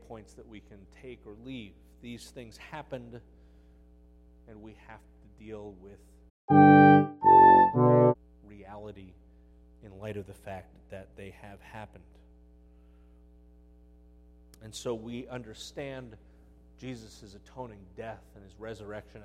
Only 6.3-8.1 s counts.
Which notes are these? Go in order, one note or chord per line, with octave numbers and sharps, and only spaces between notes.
G2 D3 G4 G5
F#1 A5
B2 D3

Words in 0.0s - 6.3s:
points that we can take or leave. These things happened, and we have to deal with